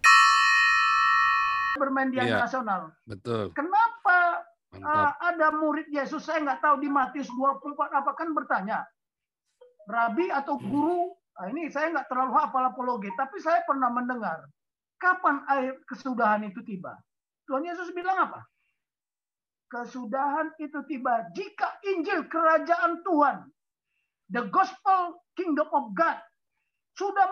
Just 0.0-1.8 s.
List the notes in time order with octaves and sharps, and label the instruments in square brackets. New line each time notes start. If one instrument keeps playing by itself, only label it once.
[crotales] C#6 D6 E6 A6 A#6 D#7